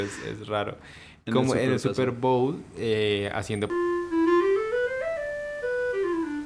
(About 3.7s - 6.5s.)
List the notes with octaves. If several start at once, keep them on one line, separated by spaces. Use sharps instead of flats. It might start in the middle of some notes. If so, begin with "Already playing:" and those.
Already playing: F4
E4
F4
G4
A4
B4
C5
E5
D5
B4
G4
F4
E4
D4